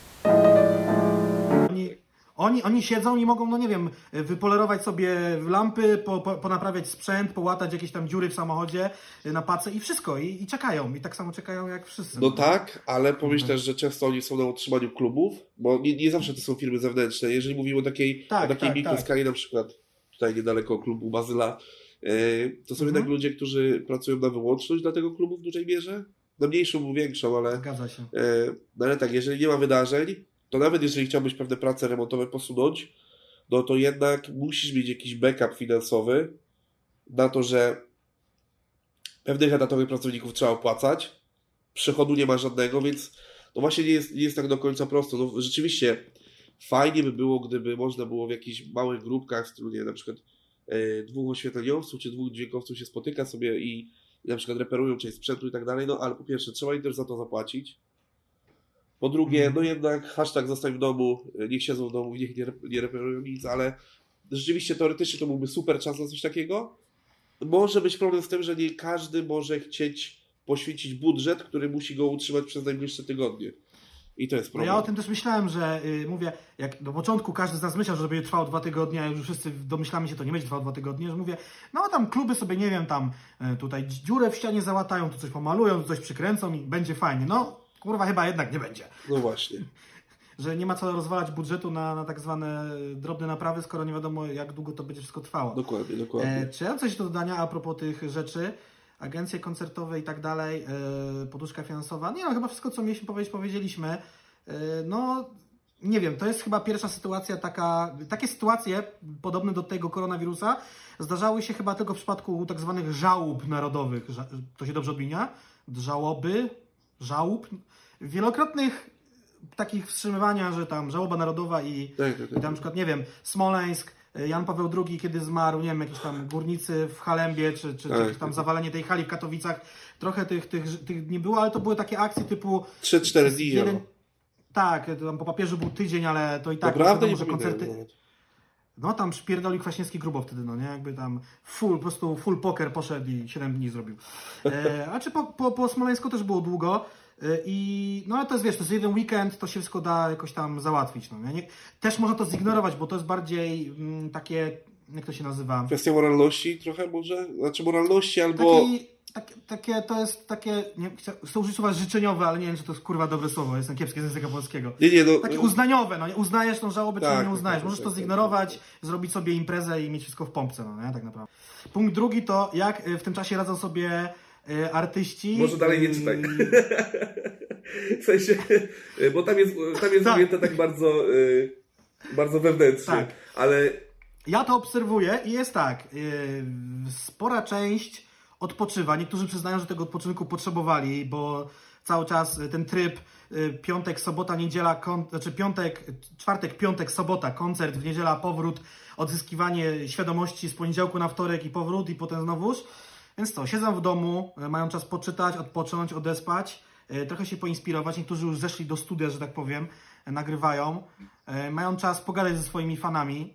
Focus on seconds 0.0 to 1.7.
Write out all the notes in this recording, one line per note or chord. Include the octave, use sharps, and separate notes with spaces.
A2 F3 G#3 D#5
D#5
D5
A2 F3 G#3
D3 F#3 A3 C#4